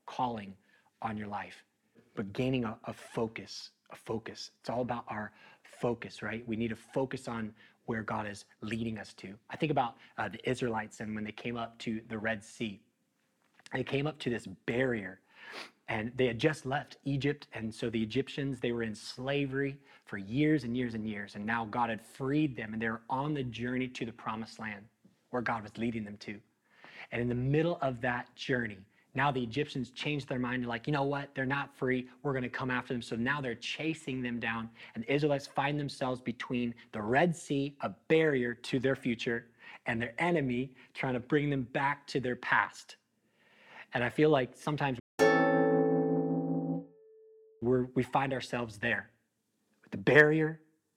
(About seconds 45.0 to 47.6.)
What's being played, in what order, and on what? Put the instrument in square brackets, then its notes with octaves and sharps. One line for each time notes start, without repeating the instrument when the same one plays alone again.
[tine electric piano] E3 C4 C#4 [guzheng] A4 C#5